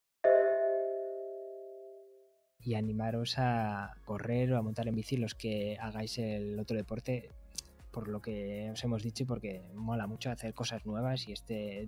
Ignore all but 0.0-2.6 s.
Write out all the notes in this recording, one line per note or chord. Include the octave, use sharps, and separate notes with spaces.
G4 C5 D#5 E5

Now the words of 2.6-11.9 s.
y animaros a correr o a montar en bici los que hagáis el otro deporte por lo que os hemos dicho y porque mola mucho hacer cosas nuevas y este